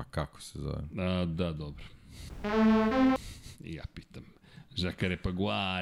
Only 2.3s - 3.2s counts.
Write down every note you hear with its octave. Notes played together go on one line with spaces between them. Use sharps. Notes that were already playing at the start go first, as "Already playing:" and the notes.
G#3
A3
C4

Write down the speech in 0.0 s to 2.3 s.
kako se zove? A, da, dobro.